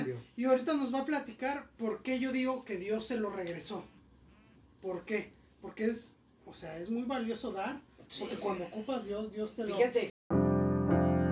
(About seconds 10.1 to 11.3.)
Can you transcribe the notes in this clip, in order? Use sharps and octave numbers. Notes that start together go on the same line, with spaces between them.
F2 C3 G3 D4
F2 C3 G3 D4